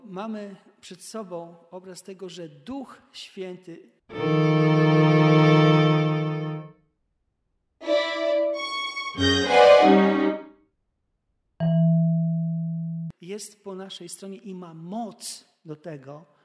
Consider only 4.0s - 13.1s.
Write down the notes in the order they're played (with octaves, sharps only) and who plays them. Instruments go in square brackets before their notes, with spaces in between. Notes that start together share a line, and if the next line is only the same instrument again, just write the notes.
[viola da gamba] D#3 F3 A4
[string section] E4 D5
C#6
F#2 C#4 G#4 G6 A#6
B4 C5 D5 D#5 F#5 G#5
G3 C#4 D#4
[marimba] E3